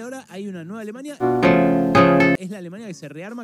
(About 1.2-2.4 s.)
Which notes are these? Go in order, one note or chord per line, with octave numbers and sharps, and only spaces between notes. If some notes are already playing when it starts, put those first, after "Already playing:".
Already playing: B2 D4 F4 F#4
C#3 F3 A3
C#3 F3 A3 G#4
A4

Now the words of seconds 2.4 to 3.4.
es la Alemania que se rearma,